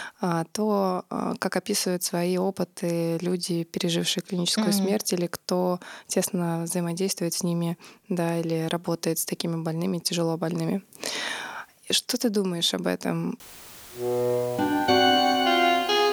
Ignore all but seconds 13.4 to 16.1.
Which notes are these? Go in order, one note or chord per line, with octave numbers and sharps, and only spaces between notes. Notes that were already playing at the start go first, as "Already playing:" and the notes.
B2
D4 G5
C4 F#4 D5 F#5
F4
G#4